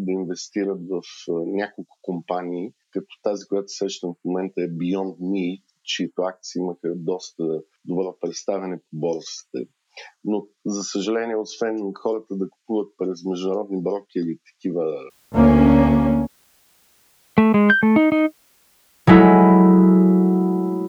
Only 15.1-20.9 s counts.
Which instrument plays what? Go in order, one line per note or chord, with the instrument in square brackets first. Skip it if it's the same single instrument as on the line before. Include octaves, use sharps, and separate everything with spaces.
[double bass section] D2 A#3 C#4
[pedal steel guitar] A3
G#3
G6
A3
D#4
D#4
[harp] F#3 G#3 A3 E4